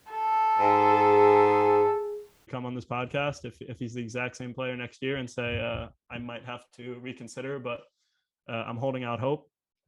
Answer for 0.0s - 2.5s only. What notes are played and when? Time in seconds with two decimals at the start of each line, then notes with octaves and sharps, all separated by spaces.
0.12 A4
0.59 G#2
0.92 G#4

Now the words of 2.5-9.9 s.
come on this podcast if if he's the exact same player next year and say uh, I might have to reconsider, but uh, I'm holding out hope.